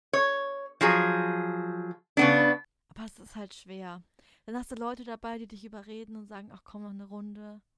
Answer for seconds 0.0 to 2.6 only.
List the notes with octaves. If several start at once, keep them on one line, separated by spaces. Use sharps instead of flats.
C#5
F3 F#3 G#4
C#3 B3 D4